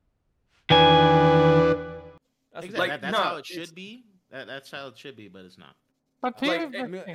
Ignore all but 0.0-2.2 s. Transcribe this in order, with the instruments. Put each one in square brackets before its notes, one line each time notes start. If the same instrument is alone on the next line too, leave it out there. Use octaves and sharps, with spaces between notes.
[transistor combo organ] E2 D4 [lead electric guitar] D#3 G#5 [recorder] B4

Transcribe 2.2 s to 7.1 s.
that's Exactly. Like, that, that's no, how it should be. That, that's how it should be, but it's not. But Like, here's I the mean, thing.